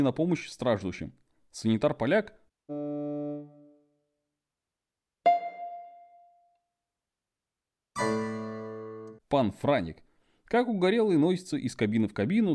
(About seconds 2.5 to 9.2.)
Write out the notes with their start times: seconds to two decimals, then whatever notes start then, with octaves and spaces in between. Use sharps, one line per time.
2.69 D3
5.26 F5
7.96 A2 D4 B5 D6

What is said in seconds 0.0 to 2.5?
на помощь страждущим. Санитар-поляк,